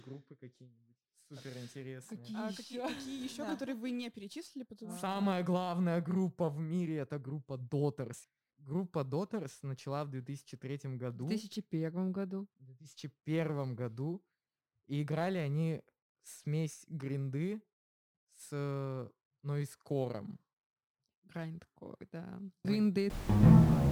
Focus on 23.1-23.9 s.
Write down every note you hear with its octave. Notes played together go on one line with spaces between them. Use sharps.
G#2
F1 B2 E3 A3
D#2
C#2